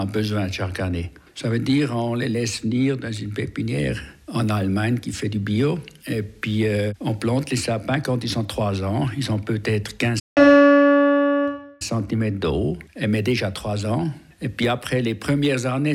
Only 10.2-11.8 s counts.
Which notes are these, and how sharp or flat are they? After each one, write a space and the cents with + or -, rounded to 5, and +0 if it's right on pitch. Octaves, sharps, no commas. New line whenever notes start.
C#4 +45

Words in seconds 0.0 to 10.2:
a besoin chaque année. Ça veut dire on les laisse venir dans une pépinière en Allemagne qui fait du bio. Et puis euh, on plante les sapins quand ils sont 3 ans. Ils ont peut-être 15